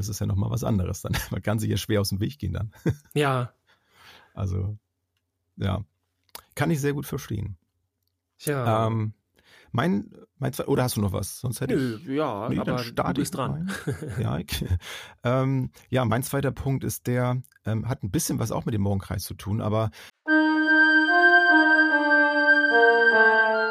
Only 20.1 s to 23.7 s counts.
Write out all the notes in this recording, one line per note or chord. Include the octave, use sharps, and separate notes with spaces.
D#4 G6
D#4
F4
D#4
D4 G6
A#3
A3
F6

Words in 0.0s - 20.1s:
Das ist ja nochmal was anderes. Dann man kann sich ja schwer aus dem Weg gehen dann. Ja. Also ja, kann ich sehr gut verstehen. Ja. Ähm, mein, mein oder hast du noch was? Sonst hätte Nö, ich. Ja, nee, aber du bist dran. ja, ich, ähm, ja, mein zweiter Punkt ist der, ähm, hat ein bisschen was auch mit dem Morgenkreis zu tun, aber